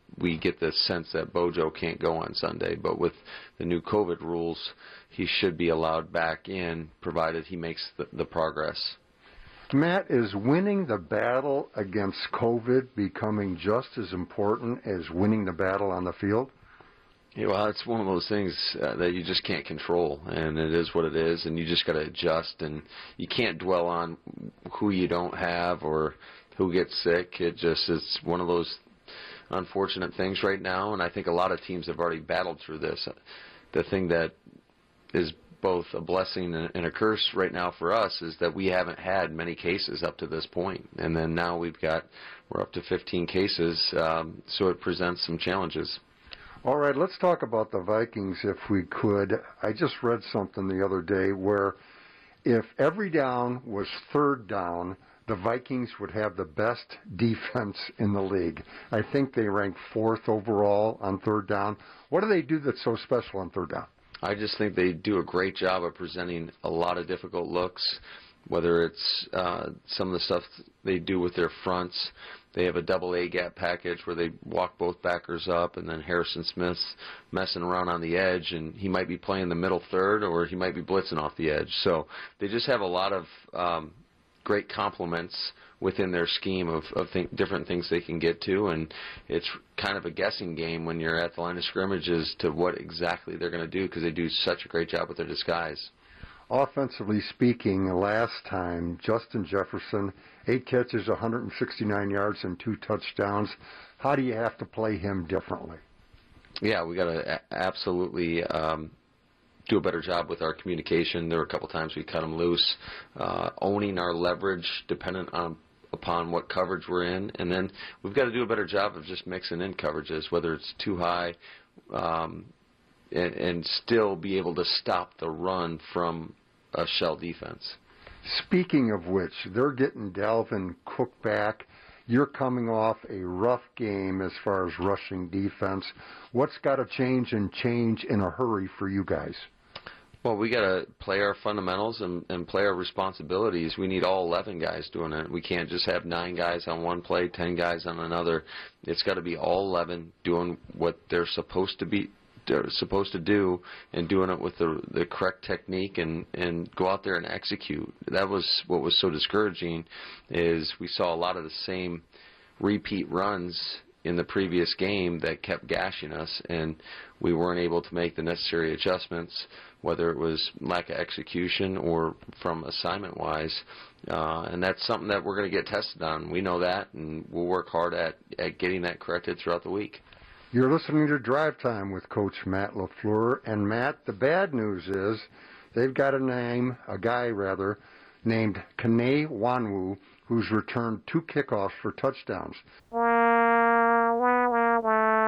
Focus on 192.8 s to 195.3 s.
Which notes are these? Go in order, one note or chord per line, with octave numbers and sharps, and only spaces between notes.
A#3
B3
A#3
A3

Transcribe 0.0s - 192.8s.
we get the sense that Bojo can't go on Sunday. But with the new COVID rules, he should be allowed back in, provided he makes the, the progress. Matt, is winning the battle against COVID becoming just as important as winning the battle on the field? Yeah, well, it's one of those things uh, that you just can't control, and it is what it is, and you just got to adjust, and you can't dwell on who you don't have or who gets sick. It just it's one of those unfortunate things right now, and I think a lot of teams have already battled through this. The thing that is both a blessing and a curse right now for us is that we haven't had many cases up to this point, and then now we've got we're up to 15 cases, um, so it presents some challenges. All right, let's talk about the Vikings if we could. I just read something the other day where if every down was third down, the Vikings would have the best defense in the league. I think they rank fourth overall on third down. What do they do that's so special on third down? I just think they do a great job of presenting a lot of difficult looks, whether it's uh, some of the stuff they do with their fronts. They have a double A gap package where they walk both backers up, and then Harrison Smith's messing around on the edge, and he might be playing the middle third, or he might be blitzing off the edge. So they just have a lot of um, great complements within their scheme of, of th- different things they can get to, and it's kind of a guessing game when you're at the line of scrimmage as to what exactly they're going to do because they do such a great job with their disguise. Offensively speaking, last time, Justin Jefferson, eight catches, 169 yards, and two touchdowns. How do you have to play him differently? Yeah, we got to absolutely um, do a better job with our communication. There were a couple times we cut them loose, uh, owning our leverage dependent on upon what coverage we're in, and then we've got to do a better job of just mixing in coverages, whether it's too high, um, and, and still be able to stop the run from a shell defense. Speaking of which, they're getting Dalvin Cook back. You're coming off a rough game as far as rushing defense. What's got to change and change in a hurry for you guys? Well, we got to play our fundamentals and, and play our responsibilities. We need all 11 guys doing it. We can't just have nine guys on one play, 10 guys on another. It's got to be all 11 doing what they're supposed to be supposed to do and doing it with the the correct technique and and go out there and execute. That was what was so discouraging is we saw a lot of the same repeat runs in the previous game that kept gashing us, and we weren't able to make the necessary adjustments, whether it was lack of execution or from assignment wise. Uh, and that's something that we're going to get tested on. We know that, and we'll work hard at, at getting that corrected throughout the week. You're listening to Drive Time with Coach Matt LaFleur. And Matt, the bad news is they've got a name, a guy rather, named Kene Nwangwu, who's returned two kickoffs for touchdowns.